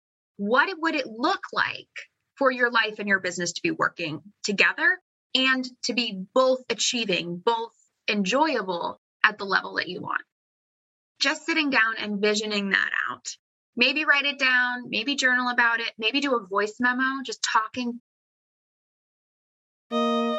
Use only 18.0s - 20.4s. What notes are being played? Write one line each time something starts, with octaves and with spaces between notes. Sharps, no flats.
A#3 D#5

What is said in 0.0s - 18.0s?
What would it look like for your life and your business to be working together and to be both achieving both enjoyable at the level that you want. just sitting down and visioning that out. Maybe write it down, maybe journal about it, maybe do a voice memo, just talking